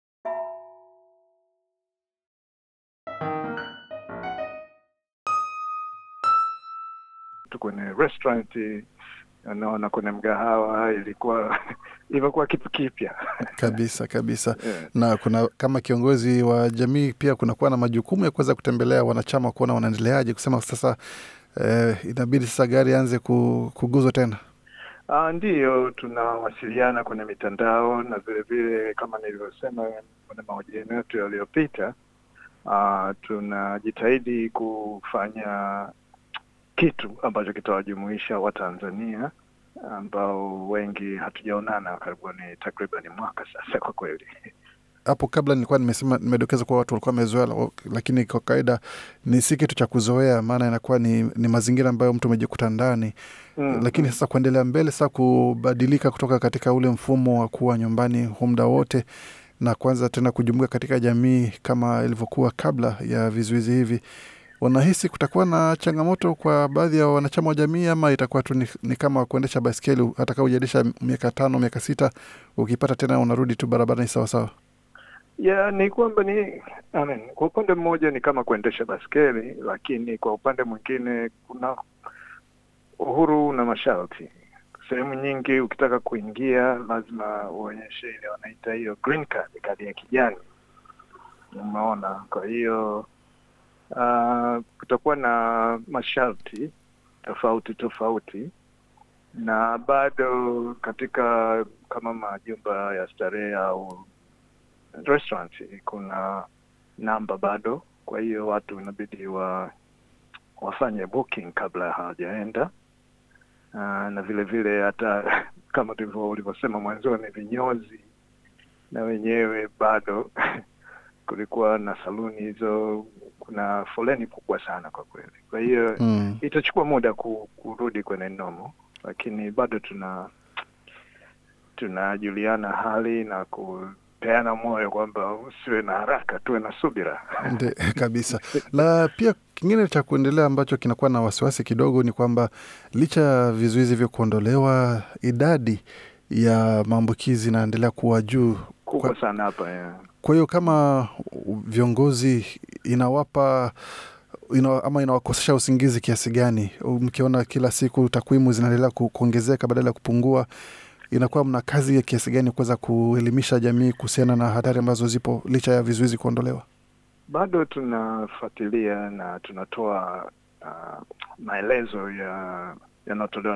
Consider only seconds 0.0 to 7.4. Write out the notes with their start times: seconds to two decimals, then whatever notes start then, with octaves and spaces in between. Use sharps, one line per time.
0.25 F#4 E5 G#5 A#5 B5
3.07 E5
3.21 D#3
3.44 A#3
3.57 F#6
3.91 D#5
4.09 A#1
4.23 F#5
4.38 D#5
5.27 D#6
6.24 E6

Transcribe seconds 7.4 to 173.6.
tu kwenye restaurant naona kwenye mgahawa ilikuwa imekuwa kitu kipya kabisa kabisa. yeah. na kuna kama kiongozi wa jamii pia kunakuwa na majukumu ya kuweza kutembelea wanachama kuona wanaendeleaje, kusema sasa eh, inabidi sasa gari anze kuguzwa tena. Uh, ndiyo tunawasiliana kwenye mitandao na vile vile kama nilivyosema kwenye mahojiano yetu yaliyopita, uh, tunajitahidi kufanya kitu ambacho kitawajumuisha Watanzania ambao wengi hatujaonana karibuni takriban mwaka sasa kwa kweli. Hapo kabla nilikuwa nimesema, nimedokeza kuwa watu walikuwa wamezoea, lakini kwa kawaida ni si kitu cha kuzoea, maana inakuwa ni, ni mazingira ambayo mtu amejikuta ndani Mm, lakini sasa kuendelea mbele sasa kubadilika kutoka katika ule mfumo wa kuwa nyumbani huu muda wote na kwanza tena kujumuika katika jamii kama ilivyokuwa kabla ya vizuizi hivi, unahisi kutakuwa na changamoto kwa baadhi ya wanachama wa jamii, ama itakuwa tu ni, ni kama kuendesha baiskeli, hata kama hujaendesha miaka tano miaka sita, ukipata tena unarudi tu barabarani sawasawa? Ya ni kwamba ni I mean, kwa upande mmoja ni kama kuendesha baskeli, lakini kwa upande mwingine kuna uhuru na masharti. Sehemu nyingi ukitaka kuingia lazima uonyeshe ile wanaita hiyo green card, kadi ya kijani. Umeona? Kwa hiyo uh, kutakuwa na masharti tofauti tofauti, na bado katika kama majumba ya starehe au restaurant kuna namba bado, kwa hiyo watu inabidi wa wafanye booking kabla hawajaenda. Uh, na vile vile hata kama tulivyo ulivyosema mwanzoni, vinyozi na wenyewe bado kulikuwa na saluni hizo, kuna foleni kubwa sana kwa kweli. Kwa hiyo Mm. itachukua muda ku, kurudi kwenye nomo. lakini bado tuna tunajuliana hali na kupeana moyo kwamba usiwe na haraka, tuwe na subira. Nde, kabisa. La pia kingine cha kuendelea ambacho kinakuwa na wasiwasi kidogo ni kwamba licha ya vizuizi vya kuondolewa, idadi ya maambukizi inaendelea kuwa juu. Kubwa sana hapa kwa hiyo kama viongozi inawapa ina, ama inawakosesha usingizi kiasi gani, mkiona kila siku takwimu zinaendelea kuongezeka badala ya kupungua, inakuwa mna kazi ya kiasi gani kuweza kuelimisha jamii kuhusiana na hatari ambazo zipo licha ya vizuizi kuondolewa? Bado tunafuatilia na tunatoa uh, maelezo ya yanayotolewa